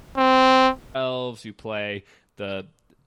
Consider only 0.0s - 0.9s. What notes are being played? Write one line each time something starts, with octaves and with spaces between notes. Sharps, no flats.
C4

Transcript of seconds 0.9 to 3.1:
elves, you play the